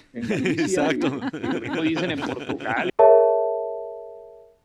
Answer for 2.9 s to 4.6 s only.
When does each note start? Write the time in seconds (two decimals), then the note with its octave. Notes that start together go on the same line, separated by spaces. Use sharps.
2.99 G#4 A#4 C#5 E5 A5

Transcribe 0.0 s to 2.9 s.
en Galicia, Exacto. Y, y lo mismo dicen en Portugal.